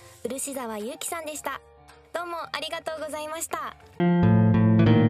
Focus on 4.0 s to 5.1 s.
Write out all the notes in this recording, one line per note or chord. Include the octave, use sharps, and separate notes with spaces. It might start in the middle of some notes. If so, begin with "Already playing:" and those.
Already playing: F3
A2
A2
E3
A#2 D#3